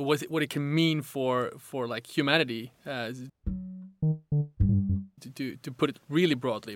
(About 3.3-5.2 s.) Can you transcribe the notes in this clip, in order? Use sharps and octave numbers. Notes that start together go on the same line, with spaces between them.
F#3
D#3
D3
G2 G3
A2
G2
F#2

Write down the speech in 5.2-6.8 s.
to, to put it really broadly?